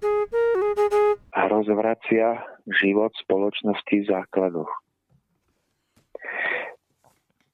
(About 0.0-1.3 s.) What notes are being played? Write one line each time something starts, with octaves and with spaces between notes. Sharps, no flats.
G#4
A#4
F#4
G#4
G#4
G#4